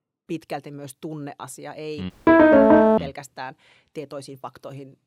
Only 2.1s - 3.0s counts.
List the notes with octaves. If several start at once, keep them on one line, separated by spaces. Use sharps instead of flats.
E4
D#4
A3 C#4
D#4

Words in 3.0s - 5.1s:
pelkästään tietoisiin faktoihin.